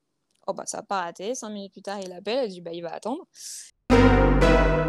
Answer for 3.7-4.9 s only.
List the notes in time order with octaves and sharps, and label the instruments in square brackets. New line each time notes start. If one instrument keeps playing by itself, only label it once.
[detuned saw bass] G1 [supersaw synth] B3 C4 A#4
[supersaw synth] D#3 B4 E5